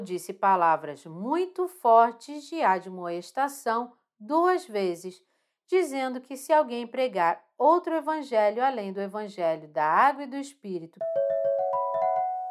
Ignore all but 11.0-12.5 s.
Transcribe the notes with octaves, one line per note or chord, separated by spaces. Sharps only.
E5
C#5
E5
C#5
F#5
B5
E5
F#5
F#5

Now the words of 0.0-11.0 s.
disse palavras muito fortes de admoestação duas vezes, dizendo que se alguém pregar outro evangelho além do evangelho da água e do espírito